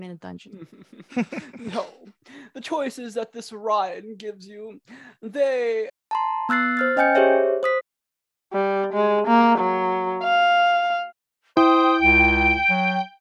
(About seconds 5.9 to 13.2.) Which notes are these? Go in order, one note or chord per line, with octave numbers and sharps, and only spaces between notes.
A5 A#5 C6
B3 E6 F#6 A6 C7
C5 F6 A6
C#4 D#5 G5 G#5 G6 C#7
G4 G#4 C5 C#5 E5
C5 D#6 B6
G3
G#3
A#3
F#3
F5
E4 C5 G5 D#6
C#2 D7
F#3